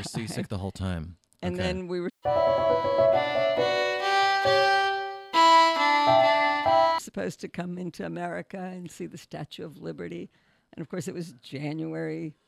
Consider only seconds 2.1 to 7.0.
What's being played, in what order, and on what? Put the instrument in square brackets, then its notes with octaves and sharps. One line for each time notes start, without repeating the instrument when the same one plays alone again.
[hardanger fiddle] E4 [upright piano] D5 F#5
[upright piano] C#5 E5
C#5
C#5 E5
B4
C#5
C#5 E5
[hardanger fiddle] D4 [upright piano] D5 F#5
[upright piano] C#5 E5
[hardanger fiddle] F#4 [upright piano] B4 D5
[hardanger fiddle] G4
[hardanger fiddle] G4 [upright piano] C#5
[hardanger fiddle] E4
D4
[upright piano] E5 G5
[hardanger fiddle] D4
[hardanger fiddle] E4 [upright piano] E5 G5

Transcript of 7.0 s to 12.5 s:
supposed to come into America and see the Statue of Liberty. And of course, it was January